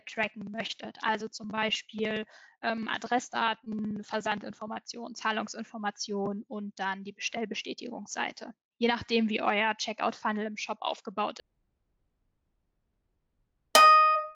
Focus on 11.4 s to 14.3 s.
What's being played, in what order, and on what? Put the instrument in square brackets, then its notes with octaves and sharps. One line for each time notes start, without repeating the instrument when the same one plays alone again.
[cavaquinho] D#5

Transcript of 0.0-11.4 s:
tracken möchtet. Also zum Beispiel ähm, Adressdaten, Versandinformationen, Zahlungsinformationen und dann die Bestellbestätigungsseite. Je nachdem, wie euer Checkout-Funnel im Shop aufgebaut